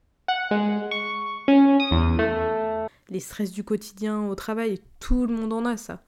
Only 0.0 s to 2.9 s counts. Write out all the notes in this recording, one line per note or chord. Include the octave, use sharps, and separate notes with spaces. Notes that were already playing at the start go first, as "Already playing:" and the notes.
F#5
G#3
C#6
C#4
D#6
E2
A3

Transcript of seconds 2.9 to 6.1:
les stress du quotidien au travail, tout le monde en a ça.